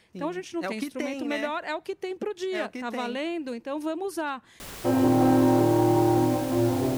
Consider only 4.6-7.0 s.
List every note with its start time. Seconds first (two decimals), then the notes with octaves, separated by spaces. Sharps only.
4.84 A#2 C4
4.92 G2
5.00 A#2 D#3
5.21 C4
5.41 D#3
5.58 D#3
5.77 D#3
5.95 D#3
6.14 C4
6.33 C4
6.51 A#2 F4
6.70 G2 C4
6.79 C3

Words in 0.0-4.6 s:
Então a gente não é tem instrumento tem, né? melhor, né? é o que tem para o dia. Está é valendo, então vamos usar.